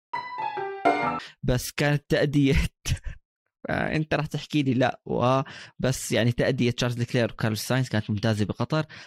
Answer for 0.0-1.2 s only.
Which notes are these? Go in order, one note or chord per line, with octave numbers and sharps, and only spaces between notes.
B5 B6
G#5 A5
G4
G#3 D4 A#4 F5 F#5
E2 D6 E6